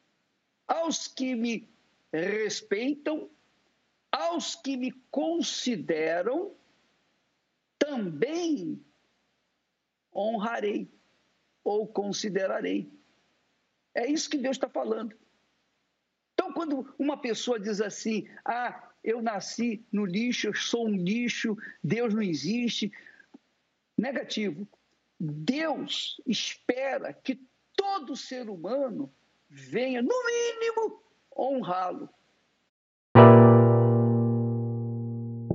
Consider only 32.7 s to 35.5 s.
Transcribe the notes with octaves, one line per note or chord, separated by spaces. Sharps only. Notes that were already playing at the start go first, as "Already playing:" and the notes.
A#2 G4 A#4 B4 D5 E5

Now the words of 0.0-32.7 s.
aos que me respeitam, aos que me consideram, também honrarei ou considerarei. É isso que Deus está falando. Então, quando uma pessoa diz assim: Ah, eu nasci no lixo, eu sou um lixo, Deus não existe. Negativo. Deus espera que todo ser humano venha, no mínimo, honrá-lo.